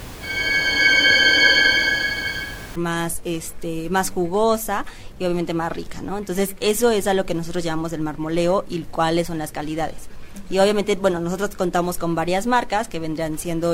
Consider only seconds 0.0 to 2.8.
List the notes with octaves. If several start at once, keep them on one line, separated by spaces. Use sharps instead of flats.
G6 G#6 C#7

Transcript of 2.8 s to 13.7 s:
más este más jugosa y obviamente más rica, ¿no? Entonces, eso es a lo que nosotros llamamos el marmoleo y cuáles son las calidades. Y obviamente, bueno, nosotros contamos con varias marcas que vendrían siendo